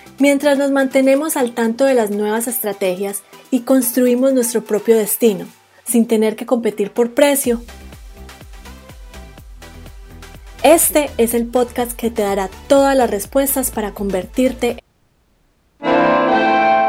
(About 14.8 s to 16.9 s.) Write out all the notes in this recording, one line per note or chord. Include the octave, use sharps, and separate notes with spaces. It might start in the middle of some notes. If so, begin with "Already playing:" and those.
E3 A#3 C4 D4 E4 F4
A3 E4 C5 G5